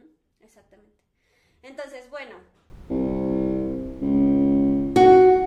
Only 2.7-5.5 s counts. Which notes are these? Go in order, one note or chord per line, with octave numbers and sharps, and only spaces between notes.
C2
C#2
F#4